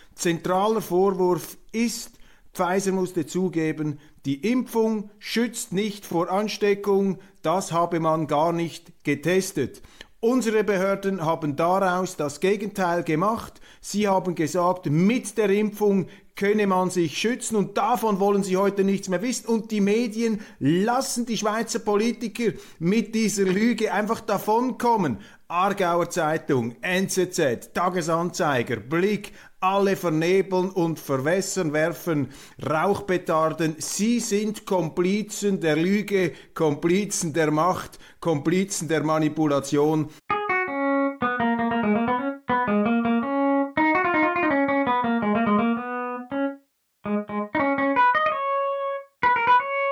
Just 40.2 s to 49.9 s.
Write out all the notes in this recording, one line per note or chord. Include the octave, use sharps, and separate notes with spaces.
G#4
F#4
C#4
B3
A#3
A#3
A#3
G#3
A#3
B3
C#4
B3
G#3
A#3
A#3
C#4
D#4
F#4
F4
D#4
F4
F4
D#4
C#4
C#4
B3
A#3
G#3
A#3
G#3
A#3
B3
C#4
G#3
G#3
D#4
C#4
C#4
B4
D#5
D#5
C#5
B4
A#4
B4
C#5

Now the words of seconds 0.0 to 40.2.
Zentraler Vorwurf ist, Pfizer musste zugeben, die Impfung schützt nicht vor Ansteckung, das habe man gar nicht getestet. Unsere Behörden haben daraus das Gegenteil gemacht. Sie haben gesagt, mit der Impfung könne man sich schützen und davon wollen sie heute nichts mehr wissen. Und die Medien lassen die Schweizer Politiker mit dieser Lüge einfach davonkommen. Aargauer Zeitung, NZZ, Tagesanzeiger, Blick, alle vernebeln und verwässern, werfen Rauchpetarden. Sie sind Komplizen der Lüge, Komplizen der Macht, Komplizen der Manipulation,